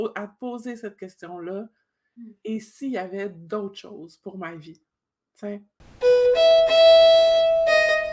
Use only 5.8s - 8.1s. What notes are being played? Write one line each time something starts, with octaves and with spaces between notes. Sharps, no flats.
B4
E5
E5
D#5